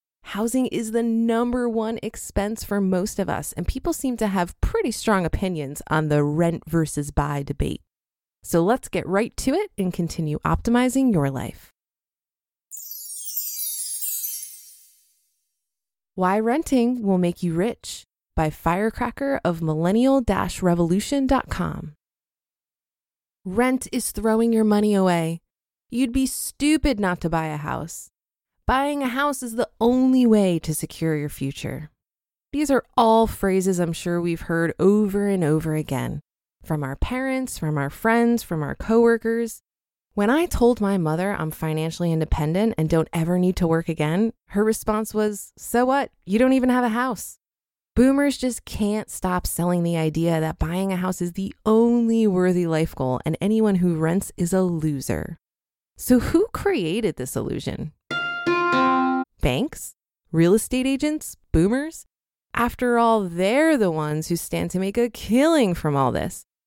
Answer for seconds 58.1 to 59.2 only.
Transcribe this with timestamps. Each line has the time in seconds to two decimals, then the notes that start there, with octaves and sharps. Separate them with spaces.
58.11 F5
58.46 F4
58.72 C4